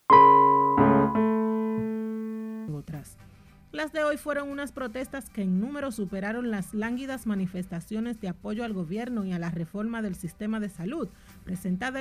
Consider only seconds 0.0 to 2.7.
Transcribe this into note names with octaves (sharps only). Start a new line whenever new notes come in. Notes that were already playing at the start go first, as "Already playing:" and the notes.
C#3 G#4 A#4 B5 C6
C#2 C#3 A3
A3